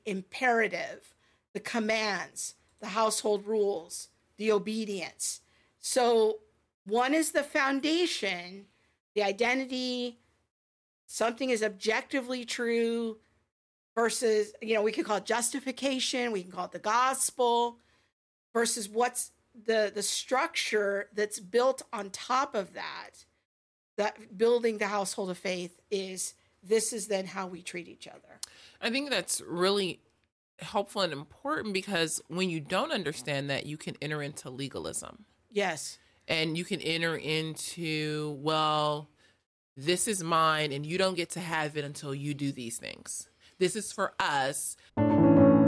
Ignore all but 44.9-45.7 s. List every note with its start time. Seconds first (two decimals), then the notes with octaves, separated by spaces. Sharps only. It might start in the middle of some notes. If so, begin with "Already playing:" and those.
44.97 A2 D4
45.11 D4
45.18 E3
45.23 C#4
45.37 A2 C#4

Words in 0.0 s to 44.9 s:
imperative, the commands, the household rules, the obedience. So one is the foundation, the identity, something is objectively true versus, you know, we could call it justification, we can call it the gospel versus what's the the structure that's built on top of that that building the household of faith is this is then how we treat each other I think that's really helpful and important because when you don't understand that, you can enter into legalism yes and you can enter into, well, this is mine and you don't get to have it until you do these things. This is for us,